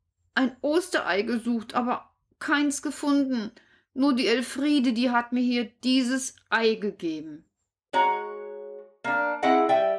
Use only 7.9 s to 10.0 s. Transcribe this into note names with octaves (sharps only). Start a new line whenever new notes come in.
G#3 F#4 C#5 A#5
A#3 D4
C4 E4 G#4 D#5 F#5
G3 E5 G5